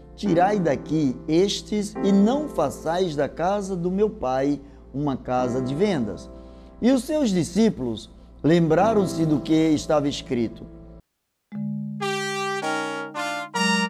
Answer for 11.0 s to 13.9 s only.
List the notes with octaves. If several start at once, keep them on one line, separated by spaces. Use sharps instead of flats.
D3 G#3
G4
C#4 D#4 A#4 D#5 G5
D4 F4
F#3 G#3 A#4 D5 A#5